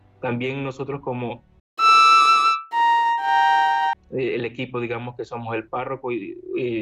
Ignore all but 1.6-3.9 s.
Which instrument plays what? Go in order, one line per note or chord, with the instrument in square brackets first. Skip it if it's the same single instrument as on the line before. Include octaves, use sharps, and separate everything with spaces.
[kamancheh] D6 E6
A#5
G5 A#5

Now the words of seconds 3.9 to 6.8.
eh, el equipo, digamos que somos el párroco y,